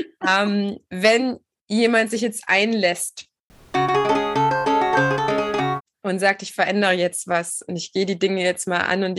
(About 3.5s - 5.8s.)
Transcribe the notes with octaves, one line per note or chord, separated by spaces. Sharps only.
C#3 F#4
F#4
G#4
G#3 C#4 A4
G#4
C#3 A4
C5
G#3 C#4 A4
F#4
A4
C#3 C5
G#4
A4
G#3 C#4
G#4
G#4
C#3 F#4